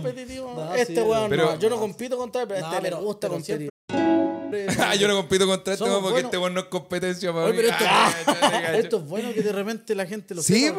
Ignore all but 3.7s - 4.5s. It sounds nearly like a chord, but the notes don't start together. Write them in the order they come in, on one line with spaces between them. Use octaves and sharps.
F#3 C#4 E4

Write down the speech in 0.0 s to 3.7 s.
competitivo. No, este sí, weón pero- no, yo no compito contra él, pero No, este pero- le gusta pero competir.